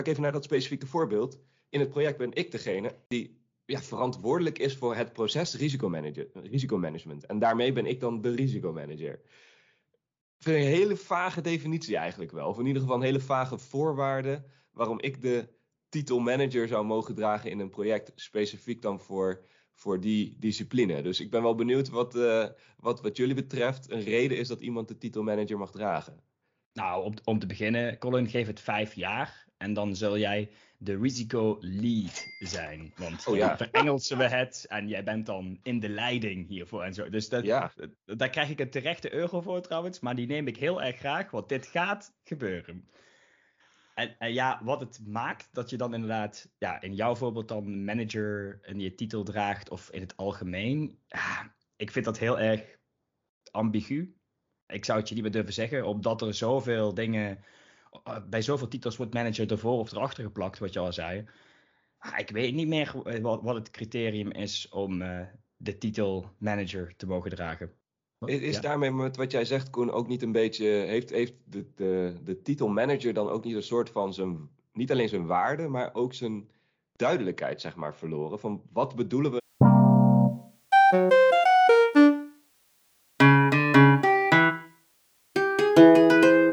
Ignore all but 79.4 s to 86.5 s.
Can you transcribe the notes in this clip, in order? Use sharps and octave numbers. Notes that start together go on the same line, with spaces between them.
C3 G3 A#3
G5
F#3
C5
F5
F#5
A#4
D4
C#3
D3
C#3
G4
E3
G4
G#4
E3
G#4
B4
C5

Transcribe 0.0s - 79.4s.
ik even naar dat specifieke voorbeeld. In het project ben ik degene die ja, verantwoordelijk is voor het proces risicomanagement. En daarmee ben ik dan de risicomanager. Ik vind een hele vage definitie eigenlijk wel. Of in ieder geval een hele vage voorwaarden waarom ik de titel manager zou mogen dragen in een project. Specifiek dan voor voor die discipline. Dus ik ben wel benieuwd wat, uh, wat, wat jullie betreft een reden is dat iemand de titel manager mag dragen. Nou, om, om te beginnen, Colin, geef het vijf jaar. En dan zul jij de risico lead zijn. Want oh, ja. Engelsen we het en jij bent dan in de leiding hiervoor en zo. Dus dat, ja. daar krijg ik een terechte euro voor trouwens. Maar die neem ik heel erg graag, want dit gaat gebeuren. En, en, ja, wat het maakt dat je dan inderdaad, ja, in jouw voorbeeld dan manager in je titel draagt of in het algemeen. Ik vind dat heel erg ambigu. Ik zou het je niet meer durven zeggen, omdat er zoveel dingen, eh, bij zoveel titels wordt manager ervoor of erachter geplakt, wat je al zei. Ik weet niet meer wat, wat het criterium is om uh, de titel manager te mogen dragen. Is daarmee met wat jij zegt, Koen, ook niet een beetje. Heeft, heeft de, de, de titel manager dan ook niet een soort van zijn. Niet alleen zijn waarde, maar ook zijn duidelijkheid, zeg maar, verloren? Van wat bedoelen we